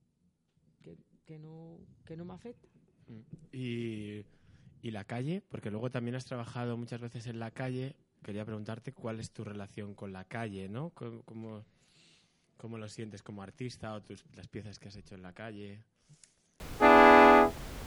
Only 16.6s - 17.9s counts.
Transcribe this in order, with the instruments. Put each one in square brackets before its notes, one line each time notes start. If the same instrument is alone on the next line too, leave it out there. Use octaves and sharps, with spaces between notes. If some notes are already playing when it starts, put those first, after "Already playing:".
[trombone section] B3 D4 E4 G#4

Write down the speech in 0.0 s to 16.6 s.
que, que no, que no me afecta. Y, y la calle, porque luego también has trabajado muchas veces en la calle. Quería preguntarte cuál es tu relación con la calle, ¿no? ¿Cómo, cómo, lo sientes como artista o tus, las piezas que has hecho en la calle?